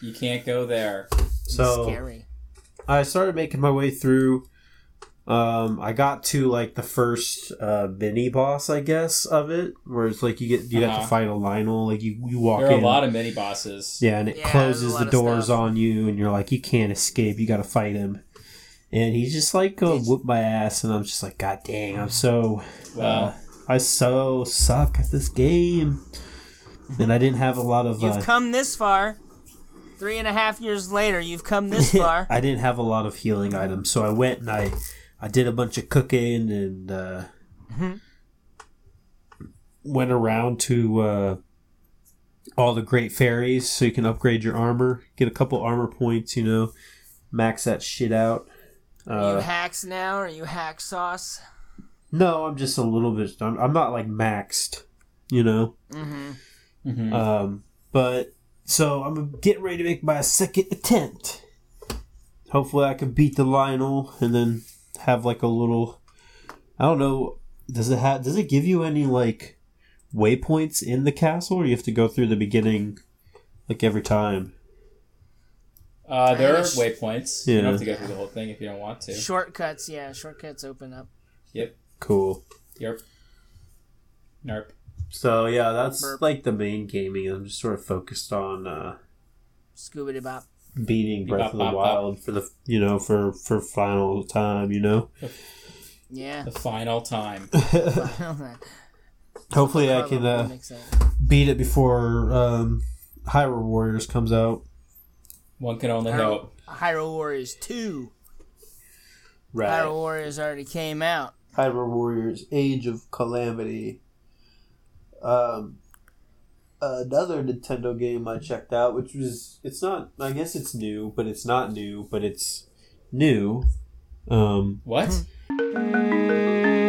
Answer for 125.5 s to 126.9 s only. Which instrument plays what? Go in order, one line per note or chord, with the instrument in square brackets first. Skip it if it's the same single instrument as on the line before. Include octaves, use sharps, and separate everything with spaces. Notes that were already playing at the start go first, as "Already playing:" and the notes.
Already playing: [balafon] C#4
A#4
[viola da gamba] G#3 [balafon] A#3
[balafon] A#3
D#4
A#4
F#4
C#4